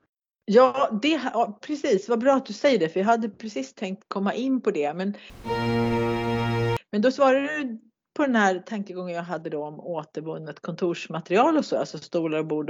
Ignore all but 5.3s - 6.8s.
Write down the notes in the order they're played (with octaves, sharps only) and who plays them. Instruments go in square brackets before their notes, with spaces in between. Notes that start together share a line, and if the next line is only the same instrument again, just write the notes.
[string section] A#2 A#4
A#4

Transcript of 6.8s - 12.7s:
men då svarar du på den här tankegången jag hade då om återvunnet kontorsmaterial och så, alltså stolar, bord